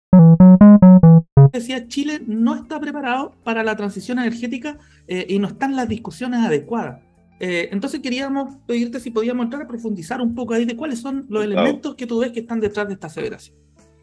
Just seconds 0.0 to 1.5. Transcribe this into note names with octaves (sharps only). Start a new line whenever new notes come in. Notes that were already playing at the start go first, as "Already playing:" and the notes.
F#3
E3
F#3
G#3
F#3
E3
C#3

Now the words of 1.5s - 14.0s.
decía, Chile no está preparado para la transición energética eh, y no están las discusiones adecuadas. entonces queríamos pedirte si podíamos entrar a profundizar un poco ahí de cuáles son los elementos que tú ves que están detrás de esta aseveración.